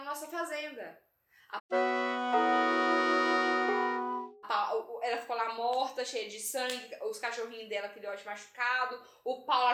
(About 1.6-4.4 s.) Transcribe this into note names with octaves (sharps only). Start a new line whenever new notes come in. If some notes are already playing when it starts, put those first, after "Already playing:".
B3 F#4 C#5 E5
E4 A4 A#4 C#5 F#5 A#5 D#6
G#4 G5 B5